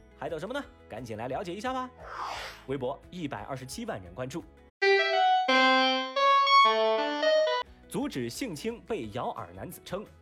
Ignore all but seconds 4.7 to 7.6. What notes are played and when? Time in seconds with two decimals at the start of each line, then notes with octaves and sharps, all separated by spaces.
4.82 G4
4.99 E5
5.13 F#5
5.49 C4
6.16 C#5
6.47 C#6
6.65 A3
6.98 D4
7.22 D#5
7.47 B4